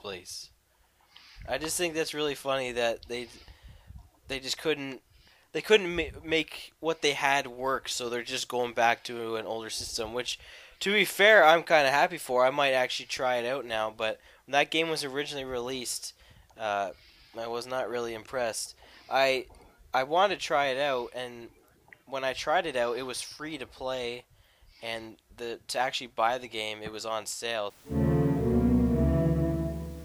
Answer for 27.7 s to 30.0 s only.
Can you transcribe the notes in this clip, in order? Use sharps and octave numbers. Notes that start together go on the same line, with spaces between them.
D#2 C#3 F3 A3
C#2 B2 F#3 A#3
D2 C#3 E3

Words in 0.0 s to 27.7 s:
place. I just think that's really funny that they they just couldn't they couldn't ma- make what they had work, so they're just going back to an older system. Which, to be fair, I'm kind of happy for. I might actually try it out now. But when that game was originally released, uh, I was not really impressed. I I wanted to try it out, and when I tried it out, it was free to play, and the to actually buy the game, it was on sale.